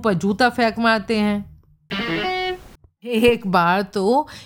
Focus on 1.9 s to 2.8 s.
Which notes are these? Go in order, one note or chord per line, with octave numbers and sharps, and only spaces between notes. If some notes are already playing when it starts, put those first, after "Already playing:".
G3
A#3
E3
G#3
F#4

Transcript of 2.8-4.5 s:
एक बार तो